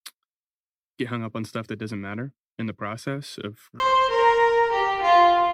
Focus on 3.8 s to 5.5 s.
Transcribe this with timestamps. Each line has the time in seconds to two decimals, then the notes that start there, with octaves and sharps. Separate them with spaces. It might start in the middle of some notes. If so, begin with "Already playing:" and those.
Already playing: C5
4.10 A#4
4.72 G4
5.02 F4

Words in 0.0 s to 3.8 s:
get hung up on stuff that doesn't matter in the process of Mhm.